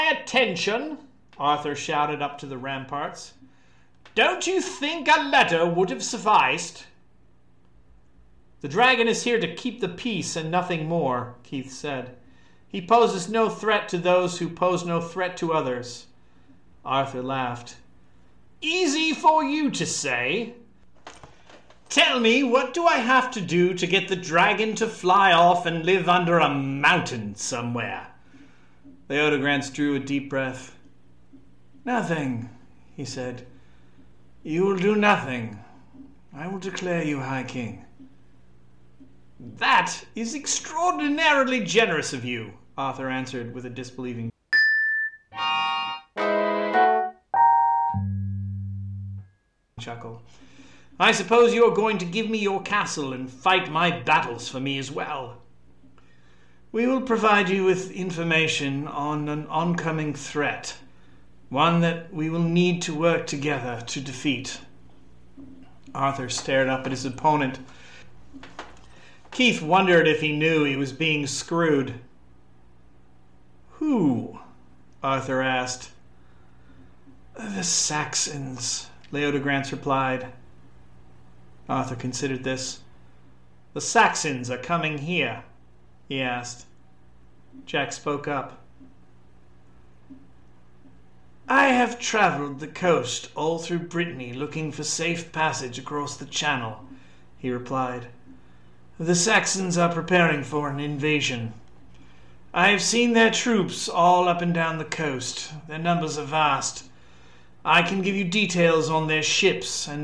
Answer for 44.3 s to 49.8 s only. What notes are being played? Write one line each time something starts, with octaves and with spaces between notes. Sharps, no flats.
A6
G5 A#5 C#6 D#6 F6
G#3 D#4 E4 B4 C5 D#5 E5
A3 F#4
G5 A#5
G2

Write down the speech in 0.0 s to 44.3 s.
attention, Arthur shouted up to the ramparts, don't you think a letter would have sufficed? The dragon is here to keep the peace and nothing more, Keith said. He poses no threat to those who pose no threat to others. Arthur laughed. Easy for you to say. Tell me, what do I have to do to get the dragon to fly off and live under a mountain somewhere? Leodegrance drew a deep breath. Nothing, he said. You will do nothing. I will declare you High King. That is extraordinarily generous of you, Arthur answered with a disbelieving